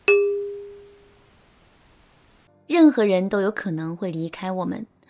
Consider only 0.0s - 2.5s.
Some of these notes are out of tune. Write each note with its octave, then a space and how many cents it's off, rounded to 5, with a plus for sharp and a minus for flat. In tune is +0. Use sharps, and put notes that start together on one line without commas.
G#4 -45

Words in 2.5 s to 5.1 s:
任何人都有可能会离开我们，